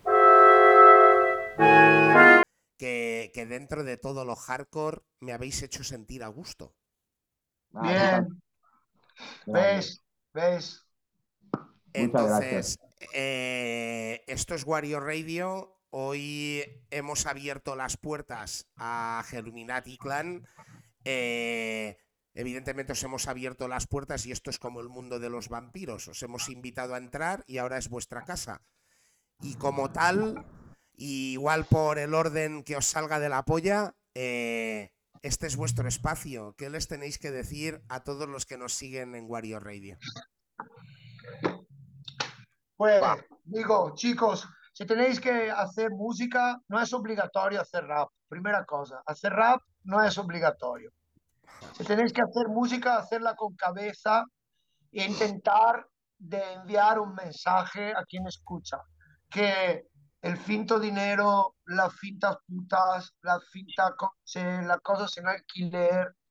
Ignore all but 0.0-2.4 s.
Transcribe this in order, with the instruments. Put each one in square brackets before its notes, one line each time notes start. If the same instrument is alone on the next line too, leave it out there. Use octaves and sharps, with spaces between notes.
[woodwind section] F4 F#4 G#4 C5 E5
A2 D#3 F#4 G#5
G#3 A#3 B3 E4 F4